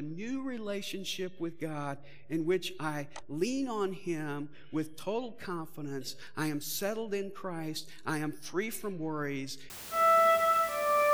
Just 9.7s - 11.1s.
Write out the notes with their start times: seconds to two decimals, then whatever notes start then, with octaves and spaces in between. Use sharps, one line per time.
9.94 E5
10.72 D5